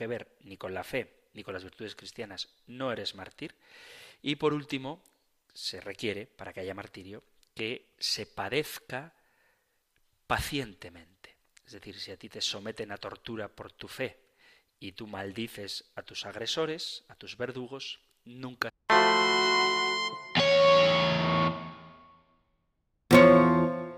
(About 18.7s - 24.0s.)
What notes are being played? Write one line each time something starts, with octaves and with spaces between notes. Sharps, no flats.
F3 A3 F#4 B5 C6
E2 C#5
E2 F3 C#5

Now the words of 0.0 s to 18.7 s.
que ver ni con la fe ni con las virtudes cristianas, no eres mártir. Y por último, se requiere, para que haya martirio, que se padezca pacientemente. Es decir, si a ti te someten a tortura por tu fe y tú maldices a tus agresores, a tus verdugos, nunca